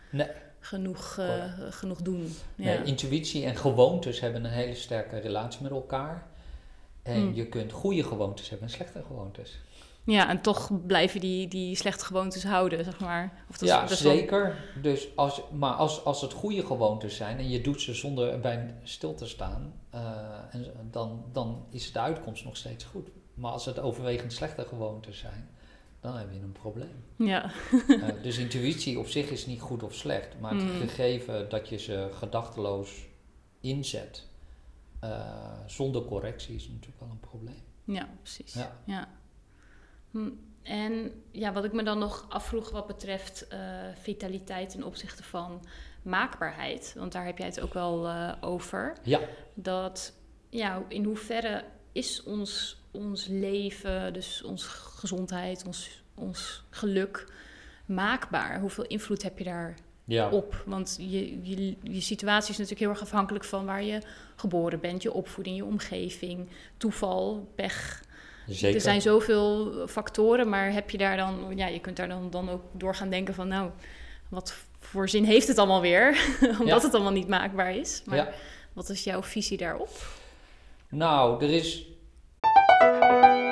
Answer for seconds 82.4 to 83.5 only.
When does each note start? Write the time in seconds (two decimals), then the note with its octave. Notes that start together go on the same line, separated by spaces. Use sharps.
82.44 A5
82.56 G5
82.69 F#5
82.81 B3 E5
83.02 F#5
83.10 B3
83.23 G5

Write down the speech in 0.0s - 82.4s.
nee. genoeg, genoeg doen. Ja. Nee, intuïtie en gewoontes hebben een hele sterke relatie met elkaar. En hmm. je kunt goede gewoontes hebben en slechte gewoontes. Ja, en toch blijven die, die slechte gewoontes houden, zeg maar. Of dat ja, zeker. Dus als, maar als, als het goede gewoontes zijn en je doet ze zonder bij stil te staan, uh, en, dan, dan is de uitkomst nog steeds goed. Maar als het overwegend slechte gewoontes zijn, dan heb je een probleem. Ja. uh, dus intuïtie op zich is niet goed of slecht, maar het mm. gegeven dat je ze gedachteloos inzet uh, zonder correctie is natuurlijk wel een probleem. Ja, precies. ja. ja. Hm, en ja, wat ik me dan nog afvroeg wat betreft uh, vitaliteit ten opzichte van maakbaarheid, want daar heb jij het ook wel uh, over. Ja. Dat, ja, in hoeverre is ons, ons leven, dus onze gezondheid, ons, ons geluk maakbaar? Hoeveel invloed heb je daar ja. op? Want je, je, je situatie is natuurlijk heel erg afhankelijk van waar je geboren bent, je opvoeding, je omgeving, toeval, pech. Zeker. Er zijn zoveel factoren, maar heb je daar dan, ja, je kunt daar dan, dan ook door gaan denken van, nou, wat voor zin heeft het allemaal weer? Omdat het allemaal niet maakbaar is. Maar wat is jouw visie daarop? Nou, er is.